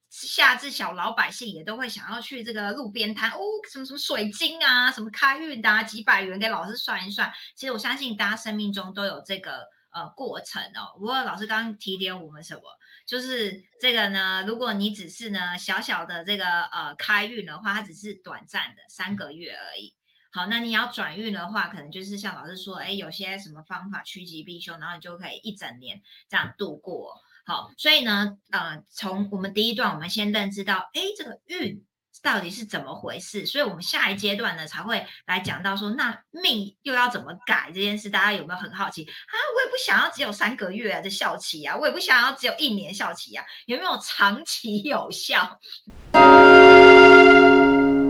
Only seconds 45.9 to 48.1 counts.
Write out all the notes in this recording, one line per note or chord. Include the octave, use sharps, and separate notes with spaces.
C#3 D#4 F#4 F5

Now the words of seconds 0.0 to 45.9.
下至小老百姓也都会想要去这个路边摊哦，什么什么水晶啊，什么开运的啊，几百元给老师算一算。其实我相信大家生命中都有这个呃过程哦。不过老师刚刚提点我们什么，就是这个呢，如果你只是呢小小的这个呃开运的话，它只是短暂的三个月而已。好，那你要转运的话，可能就是像老师说，哎，有些什么方法趋吉避凶，然后你就可以一整年这样度过。好，所以呢，呃，从我们第一段，我们先认知到，哎，这个运到底是怎么回事？所以，我们下一阶段呢，才会来讲到说，那命又要怎么改这件事？大家有没有很好奇啊？我也不想要只有三个月啊的效期啊，我也不想要只有一年效期啊，有没有长期有效、